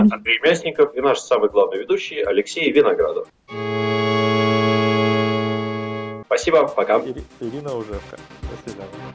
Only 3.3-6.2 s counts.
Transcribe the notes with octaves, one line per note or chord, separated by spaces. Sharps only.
A2 G#4 C#5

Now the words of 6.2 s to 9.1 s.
Спасибо, пока. Ири- Ирина Ужевка. До свидания.